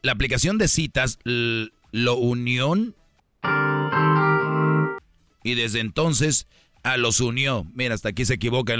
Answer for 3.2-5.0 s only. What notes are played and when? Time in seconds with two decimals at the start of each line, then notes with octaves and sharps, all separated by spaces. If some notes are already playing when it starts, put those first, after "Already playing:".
3.44 D3 G3 C4 A#4 D5
3.92 D#3 G3 C4 A4 C5
4.16 G4 A#4
4.40 D#3 A3 C4